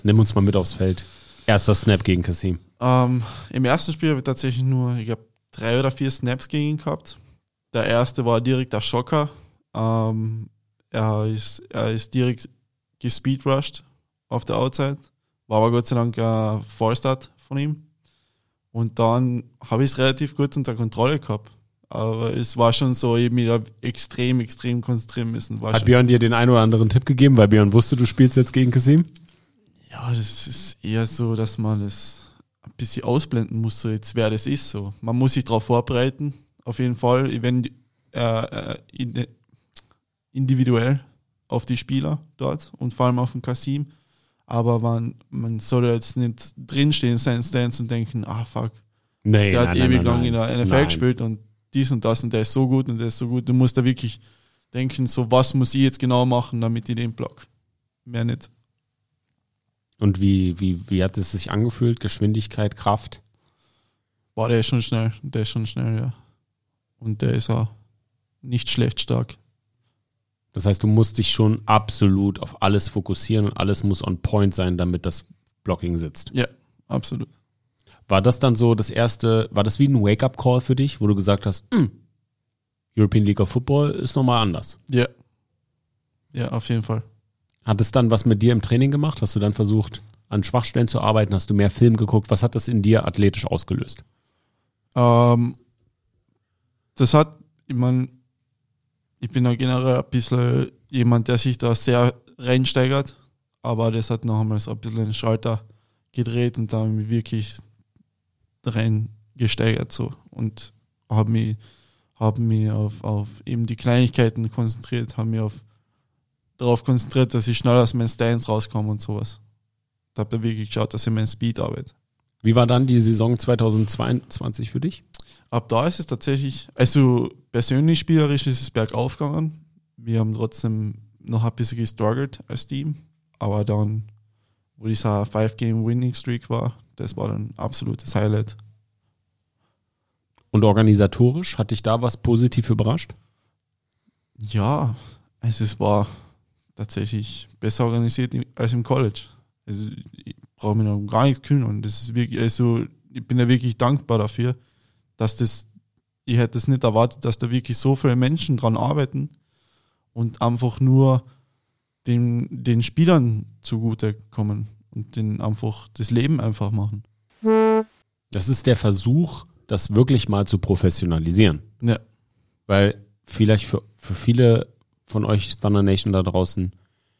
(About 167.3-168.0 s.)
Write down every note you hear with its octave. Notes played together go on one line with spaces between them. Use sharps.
A3